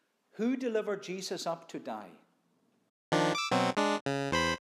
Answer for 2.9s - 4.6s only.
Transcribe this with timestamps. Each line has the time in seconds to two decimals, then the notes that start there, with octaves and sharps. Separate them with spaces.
3.12 D#3 F3 D4
3.35 D6 E6
3.52 B2 F#3 C4
3.77 G#3 D4
4.06 C#3
4.31 E2 C5 B5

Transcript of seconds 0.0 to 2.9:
Who delivered Jesus up to die?